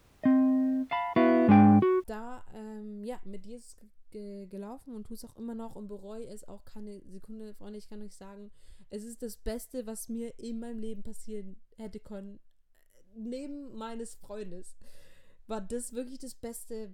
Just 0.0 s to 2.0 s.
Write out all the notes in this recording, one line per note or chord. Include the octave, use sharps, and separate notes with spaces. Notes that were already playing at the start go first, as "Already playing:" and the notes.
C4 D#5
F5 A5 B5
B3 E4 F#4 F5
G#2 G#3 D4 A4 G5
F#4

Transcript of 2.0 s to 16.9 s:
da ähm, ja mit Jesus ge gelaufen und tue es auch immer noch und bereue es auch keine Sekunde, Freunde. Ich kann euch sagen, es ist das Beste, was mir in meinem Leben passieren hätte können. Neben meines Freundes war das wirklich das Beste,